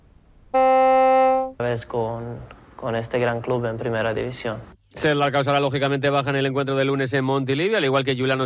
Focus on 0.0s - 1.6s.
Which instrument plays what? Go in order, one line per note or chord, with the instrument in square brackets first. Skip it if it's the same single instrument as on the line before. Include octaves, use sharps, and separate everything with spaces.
[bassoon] C4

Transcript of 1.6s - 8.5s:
vez con, con este gran club en primera división. Se la causará lógicamente baja en el encuentro de lunes en Montilivi, al igual que Giuliano